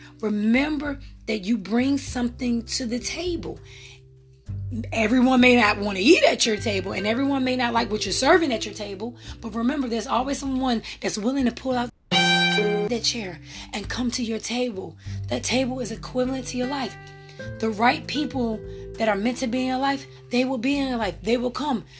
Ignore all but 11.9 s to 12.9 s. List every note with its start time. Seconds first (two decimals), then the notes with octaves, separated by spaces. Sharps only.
12.11 F3 G5
12.58 G#3